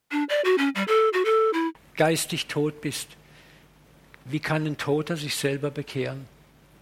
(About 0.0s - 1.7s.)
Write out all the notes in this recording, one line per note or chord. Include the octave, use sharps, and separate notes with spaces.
D4
D5
F#4
C#4
G3
A4
F#4
A4
E4